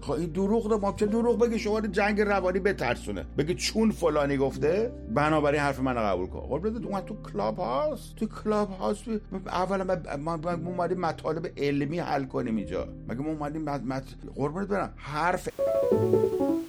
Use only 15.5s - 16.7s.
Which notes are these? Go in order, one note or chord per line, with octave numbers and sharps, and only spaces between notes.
C#5
E5
C#5
B4
A2 A3 A4
F#4
A4
A4
F#4
C#4
E4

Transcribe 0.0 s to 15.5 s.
خب این دروغ ده چه دروغ بگه؟ شما جنگ روانی بترسونه. بگه چون فلانی گفته بنابراین حرف من قبول کن. خب بده تو کلاب هاست تو کلاب هاست اولا ما اومدیم مطالب علمی حل کنیم اینجا. مگه ما اومدیم قربونت برم. حرف